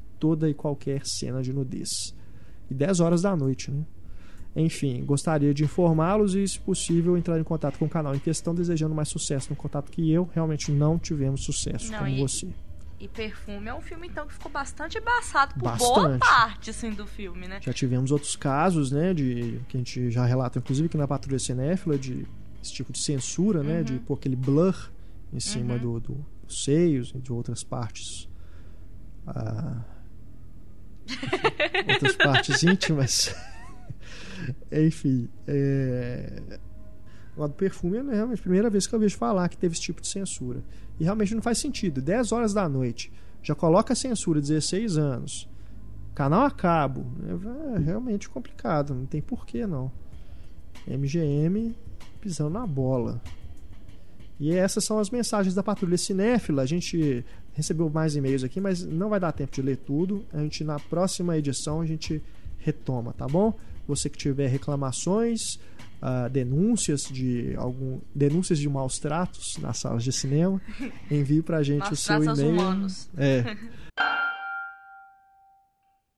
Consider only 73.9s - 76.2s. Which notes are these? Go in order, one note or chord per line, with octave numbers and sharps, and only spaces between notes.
G5 F6